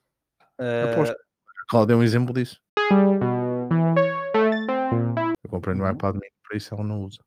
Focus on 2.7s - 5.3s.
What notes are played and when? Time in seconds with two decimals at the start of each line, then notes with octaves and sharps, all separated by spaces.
2.77 G#4
2.91 G3
3.21 B2
3.71 E3
3.96 C#5
4.34 A3
4.52 A6
4.68 C4
4.91 A#2
5.17 E4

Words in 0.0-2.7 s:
Uh... Aposto. A Cláudia é um exemplo disso.